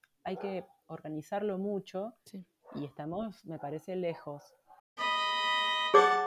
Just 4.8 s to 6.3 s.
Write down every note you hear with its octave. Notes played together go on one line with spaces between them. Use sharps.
D#5 B5
G#4 C#5 F#5 A5 D6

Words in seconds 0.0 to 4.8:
hay que organizarlo mucho y estamos, me parece, lejos